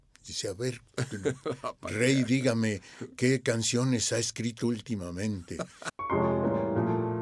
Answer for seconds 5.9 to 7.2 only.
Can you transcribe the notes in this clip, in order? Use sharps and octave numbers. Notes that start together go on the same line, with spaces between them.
C#6
F2 C3 F3 G#3 C#4 C6
A2 E3 G3 A#3 C#4
A#2 F3 A3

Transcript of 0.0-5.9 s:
Dice, a ver, rey, dígame, ¿qué canciones ha escrito últimamente?